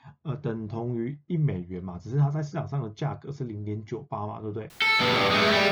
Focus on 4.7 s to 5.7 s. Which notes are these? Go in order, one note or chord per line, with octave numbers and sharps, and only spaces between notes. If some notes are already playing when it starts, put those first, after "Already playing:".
A4
G2 B2
G2
G#3 A3
G3